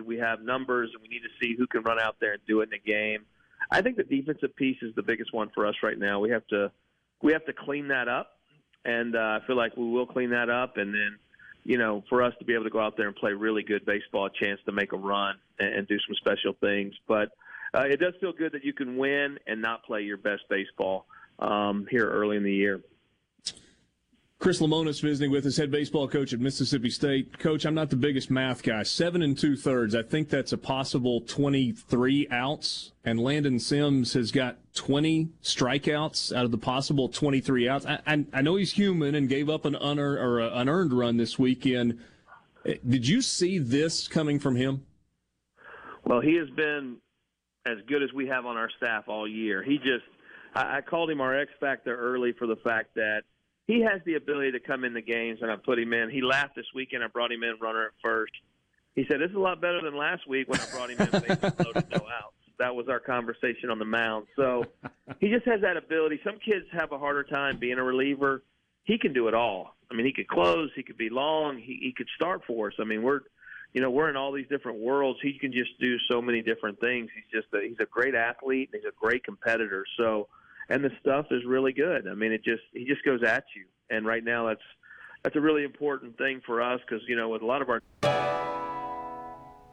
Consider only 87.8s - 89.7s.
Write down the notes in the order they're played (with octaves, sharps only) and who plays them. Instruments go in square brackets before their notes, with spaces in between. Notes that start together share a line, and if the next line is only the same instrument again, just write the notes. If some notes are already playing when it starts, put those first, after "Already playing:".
[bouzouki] C#3 B3 E4 [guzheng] D5 G#5